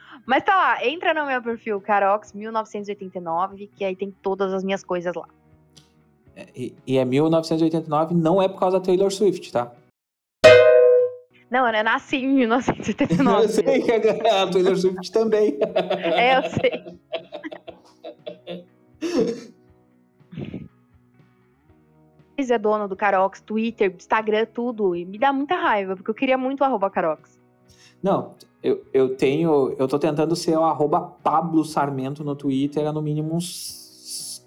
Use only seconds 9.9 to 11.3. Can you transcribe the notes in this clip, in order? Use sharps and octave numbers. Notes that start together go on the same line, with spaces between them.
B4 C5 D#5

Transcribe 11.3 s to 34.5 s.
Não, eu nasci em 1989. eu sei que a Taylor Swift também. é, eu sei. é dono do Carox, Twitter, Instagram, tudo. E me dá muita raiva, porque eu queria muito o arroba Carox. Não, eu, eu tenho. Eu tô tentando ser o arroba Pablo Sarmento no Twitter há no mínimo uns